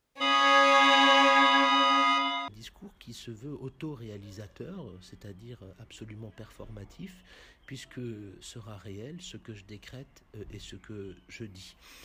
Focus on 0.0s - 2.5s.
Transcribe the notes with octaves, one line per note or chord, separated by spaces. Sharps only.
C#4 C#5 F5 B5 D#6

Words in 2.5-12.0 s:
discours qui se veut autoréalisateur, c'est-à-dire absolument performatif, puisque sera réel ce que je décrète euh, et ce que je dis.